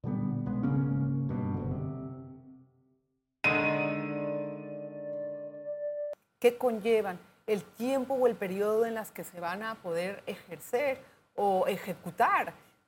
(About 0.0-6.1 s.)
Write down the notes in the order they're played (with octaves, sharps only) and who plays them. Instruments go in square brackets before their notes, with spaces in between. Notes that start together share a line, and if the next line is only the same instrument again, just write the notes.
[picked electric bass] A#2 D3 G3 B3
B1 G#3 B3
G#1 C#3 A#3 C#4
G2 B2
F#1 D3
C3
[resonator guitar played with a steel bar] D3 D#3 G#3 [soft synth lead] D5 [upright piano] D#7